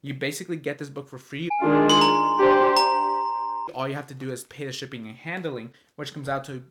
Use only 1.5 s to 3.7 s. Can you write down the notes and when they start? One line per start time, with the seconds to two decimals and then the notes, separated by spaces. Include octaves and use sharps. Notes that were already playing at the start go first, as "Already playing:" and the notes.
Already playing: G#5
1.63 D#3 G#3 D4 F4 G#4
1.90 C6
2.01 A#5
2.39 D4 G4 C5
2.77 A#5